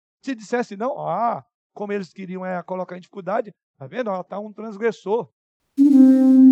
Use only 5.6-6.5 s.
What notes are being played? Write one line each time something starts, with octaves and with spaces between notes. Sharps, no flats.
C#4
D4
C4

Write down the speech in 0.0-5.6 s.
Se dissesse não, ah, como eles queriam é, colocar em dificuldade, tá vendo? Ela está um transgressor,